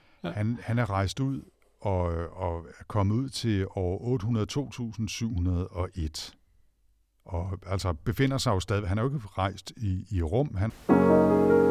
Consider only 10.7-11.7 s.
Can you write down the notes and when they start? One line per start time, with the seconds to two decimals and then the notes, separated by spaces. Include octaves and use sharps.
10.89 F#2 C#3 F#3 A#3 C#4
11.09 D#4
11.30 G#4
11.49 A#4